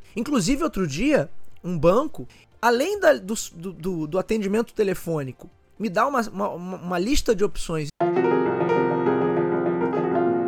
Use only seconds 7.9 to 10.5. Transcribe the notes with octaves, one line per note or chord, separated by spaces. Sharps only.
F3 F4
C3 F#4
A#4
C3 G#4
C2
F3
A#4
C3
F3
C2 G#4
F3 G#4
F3
C2
F3
C2 A#4
G#4
F3
F#4
C2 F4
A#2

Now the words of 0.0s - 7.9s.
Inclusive, outro dia, um banco, além da, do, do, do, atendimento telefônico, me dá uma, uma, uma, lista de opções